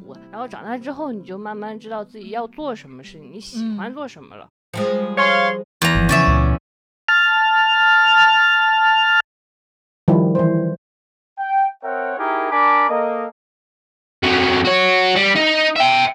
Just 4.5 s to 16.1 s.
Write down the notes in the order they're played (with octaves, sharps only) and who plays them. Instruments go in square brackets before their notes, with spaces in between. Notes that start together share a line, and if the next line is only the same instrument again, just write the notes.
[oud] F3 G3 G#3
[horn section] C#5 F5 C6
[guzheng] E2 A#5
[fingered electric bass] G1 A#2 F3
[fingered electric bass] C#3 F3 [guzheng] C#4 D5 E5
[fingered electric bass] C#2 A#2 C#3
[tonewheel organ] A5 F6
[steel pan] D#3 F3 G3 E4
E3 C5
[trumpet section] G5
C4 A#4 C#5 E5 F#5 G5
D#4 E4 G4 G#4 A#4
D4 A#4 G#5 A5 B5 D6
A#3 A4 D#5
[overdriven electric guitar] F2 F#3
F#4 C#5
G3
D#4
E5 G5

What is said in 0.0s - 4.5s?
我然后长大之后，你就慢慢知道自己要做什么事情，你喜欢做什么了。